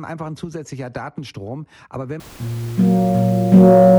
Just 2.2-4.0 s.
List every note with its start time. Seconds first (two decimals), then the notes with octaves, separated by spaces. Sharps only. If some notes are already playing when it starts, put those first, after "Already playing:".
2.40 A#2
2.77 F#3 A#3
3.15 A#2
3.52 F#3 A#3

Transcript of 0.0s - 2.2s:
einfach ein zusätzlicher Datenstrom. Aber wenn